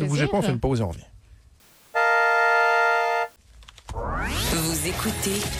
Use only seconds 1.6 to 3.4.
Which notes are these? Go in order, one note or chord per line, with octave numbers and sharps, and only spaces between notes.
A#4 D#5 F5 A5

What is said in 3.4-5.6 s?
Vous écoutez